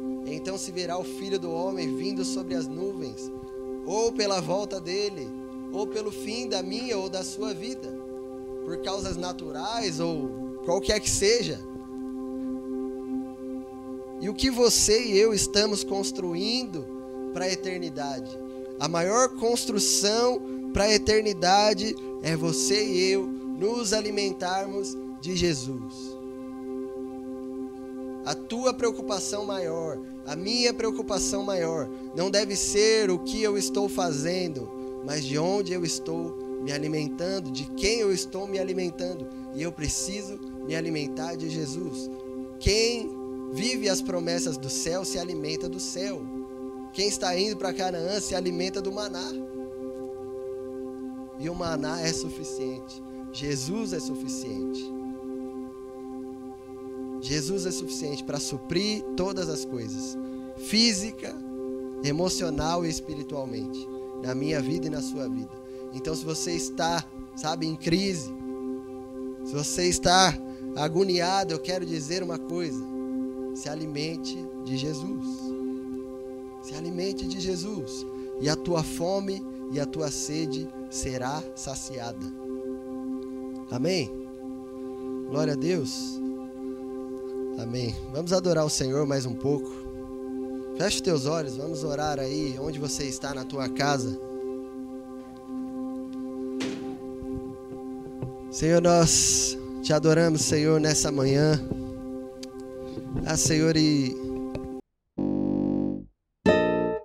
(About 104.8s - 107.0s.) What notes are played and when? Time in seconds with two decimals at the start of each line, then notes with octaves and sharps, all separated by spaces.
105.18 G1
106.46 A#1 A4 D#5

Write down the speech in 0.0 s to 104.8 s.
então se verá o filho do homem vindo sobre as nuvens ou pela volta dele, ou pelo fim da minha ou da sua vida, por causas naturais ou qualquer que seja. E o que você e eu estamos construindo para a eternidade? A maior construção para a eternidade é você e eu nos alimentarmos de Jesus. A tua preocupação maior, a minha preocupação maior, não deve ser o que eu estou fazendo, mas de onde eu estou me alimentando, de quem eu estou me alimentando. E eu preciso me alimentar de Jesus. Quem vive as promessas do céu se alimenta do céu. Quem está indo para Canaã se alimenta do maná. E o maná é suficiente. Jesus é suficiente. Jesus é suficiente para suprir todas as coisas, física, emocional e espiritualmente, na minha vida e na sua vida. Então, se você está, sabe, em crise, se você está agoniado, eu quero dizer uma coisa: se alimente de Jesus. Se alimente de Jesus, e a tua fome e a tua sede será saciada. Amém? Glória a Deus. Amém. Vamos adorar o Senhor mais um pouco. Feche teus olhos, vamos orar aí onde você está na tua casa. Senhor, nós te adoramos, Senhor, nessa manhã. Ah, Senhor, e